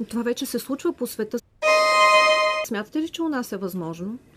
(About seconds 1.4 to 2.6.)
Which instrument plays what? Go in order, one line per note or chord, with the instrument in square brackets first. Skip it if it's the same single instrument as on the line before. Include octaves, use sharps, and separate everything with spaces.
[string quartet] D#5 C6